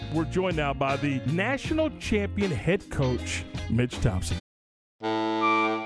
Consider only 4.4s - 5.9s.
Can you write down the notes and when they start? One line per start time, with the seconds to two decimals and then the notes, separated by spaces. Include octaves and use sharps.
5.03 A2
5.42 D6